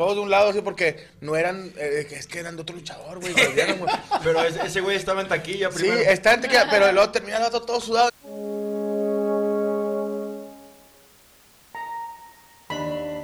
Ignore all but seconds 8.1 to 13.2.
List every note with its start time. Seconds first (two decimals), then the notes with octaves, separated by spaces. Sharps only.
8.24 G#3 C#4
11.75 A#5
12.70 D#2 D4 B5